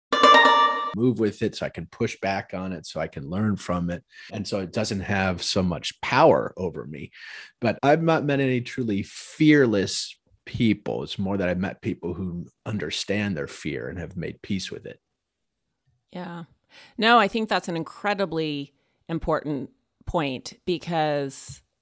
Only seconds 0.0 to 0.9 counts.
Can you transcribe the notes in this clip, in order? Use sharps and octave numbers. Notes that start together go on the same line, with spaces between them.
D5
D5
A#5
D5